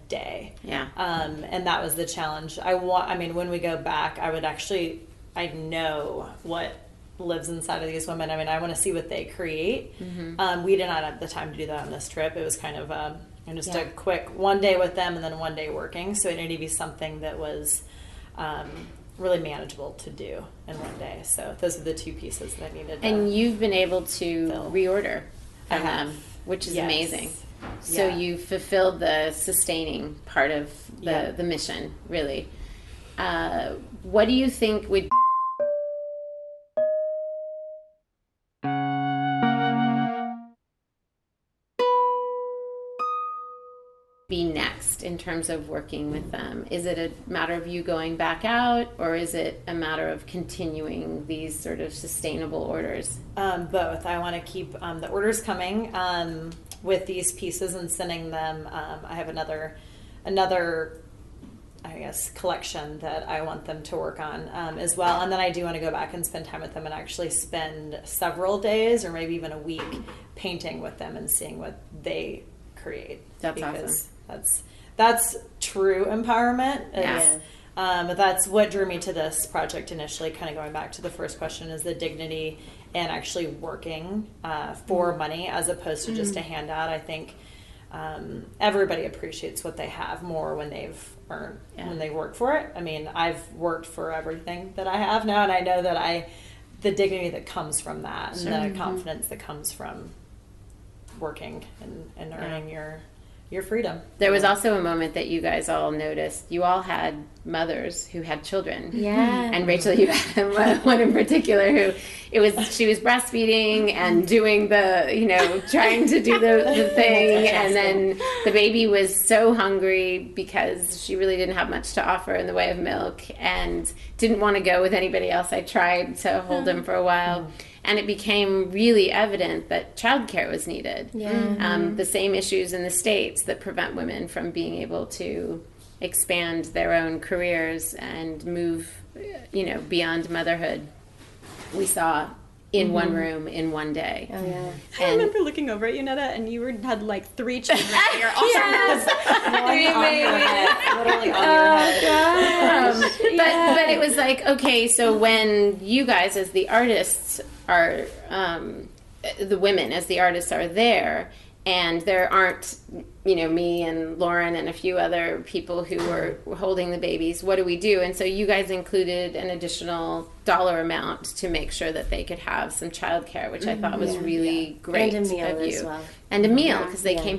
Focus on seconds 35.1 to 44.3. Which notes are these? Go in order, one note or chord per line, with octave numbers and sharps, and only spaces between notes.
C6
D5
D#5
C#3 F#5
A#3
B4
D#6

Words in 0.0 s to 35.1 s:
day. Yeah. Um, and that was the challenge. I want. I mean, when we go back, I would actually. I know what lives inside of these women. I mean, I want to see what they create. Um, we did not have the time to do that on this trip. It was kind of um, just a quick one day with them and then one day working. So it needed to be something that was um, really manageable to do in one day. So those are the two pieces that I needed. to- And you've been able to Fill. reorder from them, which is Yes. amazing. So Yeah. you fulfilled the sustaining part of the, Yeah. the mission, really. Uh, what do you think would